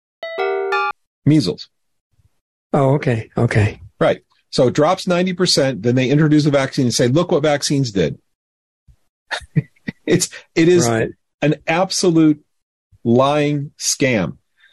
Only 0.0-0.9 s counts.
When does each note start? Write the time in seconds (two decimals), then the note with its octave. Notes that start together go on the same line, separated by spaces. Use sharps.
0.23 E5
0.38 G4 A#4 F#5
0.72 G#5 D6 F6 A6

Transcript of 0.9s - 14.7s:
Measles. Oh, okay. Okay. Right. So it drops 90%. Then they introduce the vaccine and say, look what vaccines did. it's, it is right. an absolute lying scam.